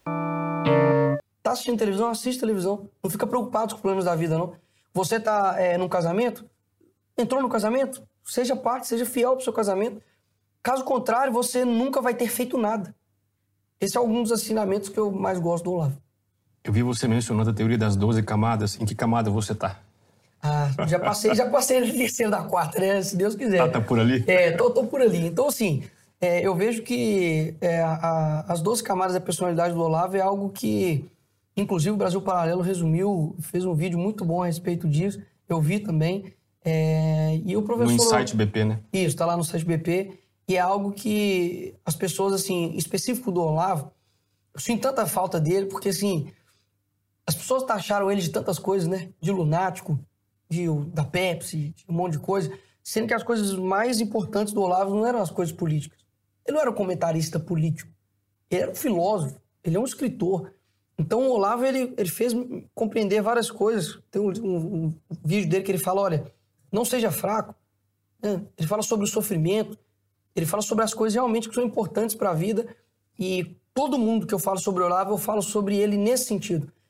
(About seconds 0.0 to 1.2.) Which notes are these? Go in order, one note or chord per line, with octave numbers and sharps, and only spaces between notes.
E3 D4
C#3 A#4 D5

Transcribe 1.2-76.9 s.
Está assistindo televisão? Assiste televisão. Não fica preocupado com os planos da vida, não. Você está é, num casamento? Entrou no casamento? Seja parte, seja fiel para o seu casamento. Caso contrário, você nunca vai ter feito nada. Esse é algum dos ensinamentos que eu mais gosto do Olavo. Eu vi você mencionando a teoria das 12 camadas. Em que camada você está? Ah, já passei, já passei na terceira da quarta, né? Se Deus quiser. Tá, tá por ali? É, tô, tô por ali. Então, assim, é, eu vejo que é, a, as 12 camadas da personalidade do Olavo é algo que, inclusive, o Brasil Paralelo resumiu, fez um vídeo muito bom a respeito disso. Eu vi também. É, e o professor. No Insight BP, né? Isso, tá lá no site BP. E é algo que as pessoas, assim, específico do Olavo, eu sinto tanta falta dele, porque, assim, as pessoas taxaram ele de tantas coisas, né? De lunático, de, da Pepsi, de um monte de coisa, sendo que as coisas mais importantes do Olavo não eram as coisas políticas. Ele não era um comentarista político. Ele era um filósofo, ele é um escritor. Então, o Olavo, ele, ele fez compreender várias coisas. Tem um, um, um vídeo dele que ele fala, olha, não seja fraco. Né? Ele fala sobre o sofrimento, ele fala sobre as coisas realmente que são importantes para a vida e todo mundo que eu falo sobre o Olavo, eu falo sobre ele nesse sentido.